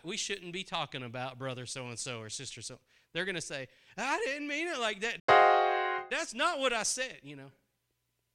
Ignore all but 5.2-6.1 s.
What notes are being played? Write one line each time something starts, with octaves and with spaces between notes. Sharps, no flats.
F#4 G#4 C5 D#5 F5 G5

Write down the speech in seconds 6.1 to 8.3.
That's not what I said, you know.